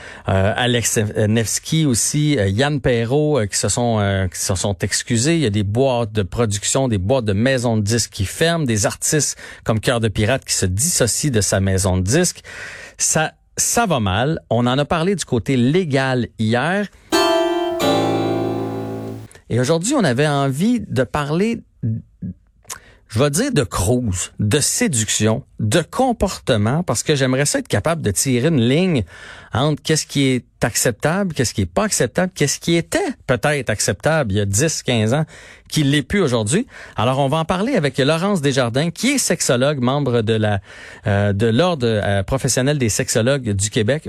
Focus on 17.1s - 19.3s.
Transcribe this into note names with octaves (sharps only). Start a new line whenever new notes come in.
E4 F4 G4 E5 G5 A5
A1 G3 D6